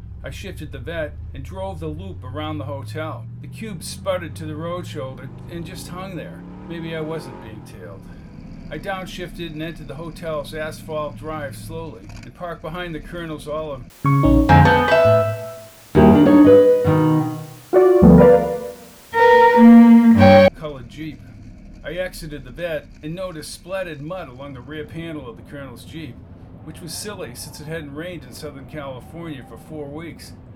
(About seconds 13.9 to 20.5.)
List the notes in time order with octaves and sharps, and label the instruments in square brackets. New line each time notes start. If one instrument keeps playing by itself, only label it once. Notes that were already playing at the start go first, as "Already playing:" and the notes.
[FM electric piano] C#3 C#6
A#1 C#4 D#4
[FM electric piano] F2 D3 [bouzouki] G#3 A#3 C4
[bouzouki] B3 [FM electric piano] A5 G6
[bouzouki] B4 E5
[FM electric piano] A2
[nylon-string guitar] D#2 G3 E4 G4
D#3 D4
D4 D#4 C#5
B4 D#5
B2 D#3 D#4
[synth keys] F4 F#4 D5
D2 F3 G3 A3 B3
A#4 B4 D5 F5
[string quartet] A#4 B4
A#3
G2 C#5 G5